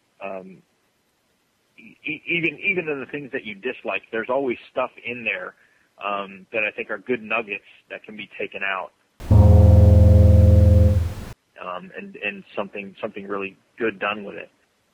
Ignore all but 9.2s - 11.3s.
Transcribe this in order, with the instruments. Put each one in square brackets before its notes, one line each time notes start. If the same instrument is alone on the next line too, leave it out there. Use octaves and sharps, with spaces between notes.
[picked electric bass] E2 G#2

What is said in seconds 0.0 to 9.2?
um, even even in the things that you dislike, there's always stuff in there um, that I think are good nuggets that can be taken out,